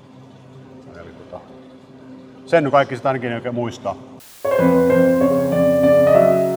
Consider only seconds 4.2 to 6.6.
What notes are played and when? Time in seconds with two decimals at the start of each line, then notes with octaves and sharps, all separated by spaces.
4.45 C#5
4.51 C5
4.59 F2 B4
4.90 F2 C5
5.21 C#3 C#5
5.52 F2 D5
5.83 C#3 D5
6.07 D#5
6.14 F#3 E5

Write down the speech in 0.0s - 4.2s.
Eli, tota, sen nyt kaikki sitä ainakin oikein muistaa,